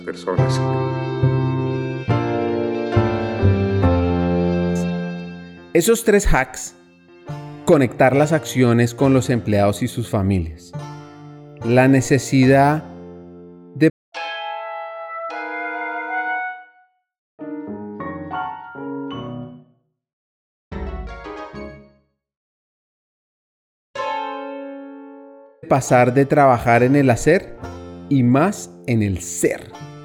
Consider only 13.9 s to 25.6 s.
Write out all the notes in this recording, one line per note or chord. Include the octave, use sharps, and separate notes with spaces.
A4 C5 E5 G#5
D#4 A#4 B4 F5 G#5
F#5
D4 D#4 A#4 D#5
G#2
F2 D#3 D4 C#5 C#6 A#6
F#5 A5 A#5 C#6 F6 F#7
C#3 C#4 A#4
G#1 B2 C#6 F#7
G#1 C#2 F#3 G3 A4 A#6
G#1 F#4 E5
A#4 C#5 F5
D#4 G4 G#4 B4 C#5
D#4 C#5 D#5 G#5
C#2 G#3 C#5 C#7
C#4 A4 C5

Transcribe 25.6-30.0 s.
pasar de trabajar en el hacer y más en el ser.